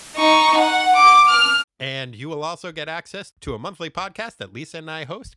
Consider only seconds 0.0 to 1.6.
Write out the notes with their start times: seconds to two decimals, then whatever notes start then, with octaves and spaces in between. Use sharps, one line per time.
0.17 D#4 C#6
0.58 F#5
0.96 D6
1.29 F6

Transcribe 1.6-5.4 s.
And you will also get access to a monthly podcast that Lisa and I host